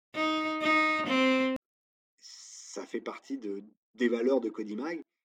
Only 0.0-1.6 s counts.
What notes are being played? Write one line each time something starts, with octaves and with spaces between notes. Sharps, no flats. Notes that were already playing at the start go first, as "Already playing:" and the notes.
D#4
D#4
C4